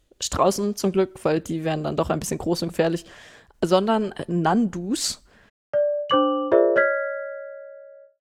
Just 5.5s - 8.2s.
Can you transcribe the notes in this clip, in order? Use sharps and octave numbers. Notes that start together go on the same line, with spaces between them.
D5
D4 C5 D6 F#7
F4 G#4 A#4 C5 D5 E5
C#5 D#5 F6 G#6 B6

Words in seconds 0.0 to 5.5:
Straußen zum Glück, weil die wären dann doch ein bisschen groß und gefährlich. Sondern Nandus.